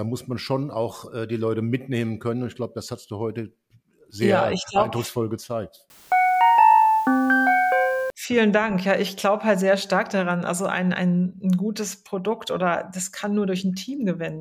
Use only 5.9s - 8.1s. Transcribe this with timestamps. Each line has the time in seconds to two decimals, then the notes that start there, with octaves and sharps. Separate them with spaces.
6.12 F#5
6.41 A#5
6.58 A5
7.07 C4
7.30 G6
7.47 F#5
7.72 C5